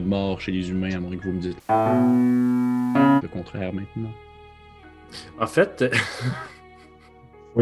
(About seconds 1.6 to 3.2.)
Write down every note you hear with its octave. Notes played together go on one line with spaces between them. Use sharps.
A2
B2
C#3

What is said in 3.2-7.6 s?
le contraire maintenant. En fait, Faut